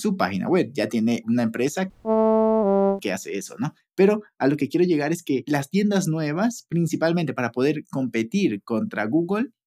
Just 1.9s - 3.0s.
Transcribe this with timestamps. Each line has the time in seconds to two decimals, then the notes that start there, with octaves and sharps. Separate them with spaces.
2.07 A3
2.63 G3